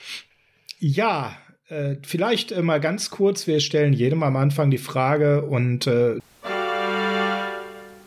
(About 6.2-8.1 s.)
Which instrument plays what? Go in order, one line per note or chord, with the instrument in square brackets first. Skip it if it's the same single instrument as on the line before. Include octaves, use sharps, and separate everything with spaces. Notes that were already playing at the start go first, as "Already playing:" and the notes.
[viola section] G3 F#4 A4 D5 F5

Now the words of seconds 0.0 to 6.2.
Ja, äh, vielleicht äh, mal ganz kurz, wir stellen jedem am Anfang die Frage und äh,